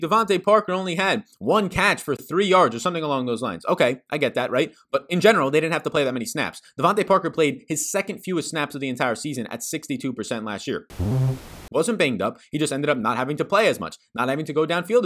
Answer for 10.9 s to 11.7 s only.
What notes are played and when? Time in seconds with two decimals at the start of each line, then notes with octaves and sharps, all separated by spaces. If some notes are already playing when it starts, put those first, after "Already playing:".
10.99 F2
11.05 G#2
11.11 C3